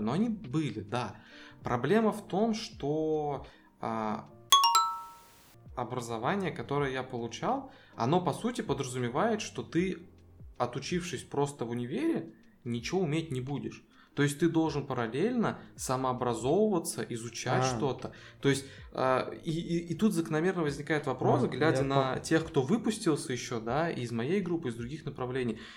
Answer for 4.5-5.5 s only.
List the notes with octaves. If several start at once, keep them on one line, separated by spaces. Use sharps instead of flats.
C#6
A#5
E6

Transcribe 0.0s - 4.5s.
Но они были, да. Проблема в том, что а,